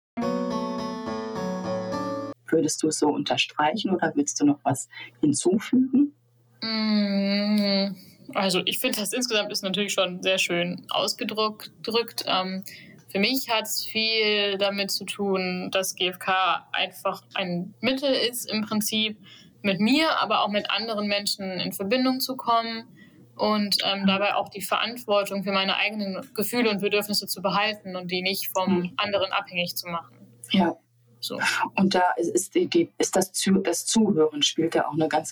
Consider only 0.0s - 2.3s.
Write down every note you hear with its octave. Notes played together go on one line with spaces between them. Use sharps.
A#3
F#3 B3
A3
A3
A2
F#3
A2
C#4 D4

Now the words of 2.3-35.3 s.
Würdest du es so unterstreichen oder willst du noch was hinzufügen? Mm, also ich finde, das insgesamt ist natürlich schon sehr schön ausgedrückt. Ähm, für mich hat es viel damit zu tun, dass GfK einfach ein Mittel ist, im Prinzip mit mir, aber auch mit anderen Menschen in Verbindung zu kommen und ähm, dabei auch die Verantwortung für meine eigenen Gefühle und Bedürfnisse zu behalten und die nicht vom mhm. anderen abhängig zu machen. Ja. So. Und da ist, die, die, ist das, zu, das Zuhören spielt ja auch eine ganz,